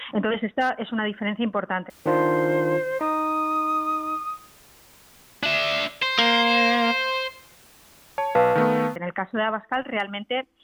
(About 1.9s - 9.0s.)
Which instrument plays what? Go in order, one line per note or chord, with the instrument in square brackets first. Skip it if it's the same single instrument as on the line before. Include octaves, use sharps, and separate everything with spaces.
[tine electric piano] D#3 D4 F4 [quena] C5
[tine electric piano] D#4 [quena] D#6
[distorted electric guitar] D4 E5
C5
[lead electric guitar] A#3
[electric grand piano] C#5 [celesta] A5
[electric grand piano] B1 [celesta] B4 F5 A5
[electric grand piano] D#3 A3 B3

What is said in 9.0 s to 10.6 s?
En el caso de Abascal, realmente